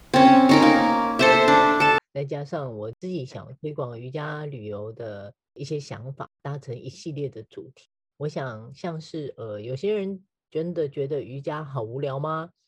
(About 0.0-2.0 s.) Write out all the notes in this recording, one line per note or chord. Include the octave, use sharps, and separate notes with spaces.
C4 C#4
C#4 D#4 A#4
A#3
A4 C5 E5
D4
A4 A5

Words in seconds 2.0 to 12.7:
再加上我自己想推广瑜伽旅游的一些想法，搭成一系列的主题。我想像是呃，有些人真的觉得瑜伽好无聊吗？